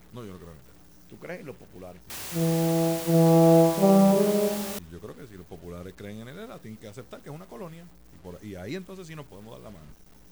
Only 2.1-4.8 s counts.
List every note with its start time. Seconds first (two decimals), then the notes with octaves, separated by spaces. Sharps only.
2.34 E3
3.06 E3
3.79 G3
4.15 G#3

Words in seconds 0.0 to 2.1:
No, yo no creo en eso. Tú crees en los populares.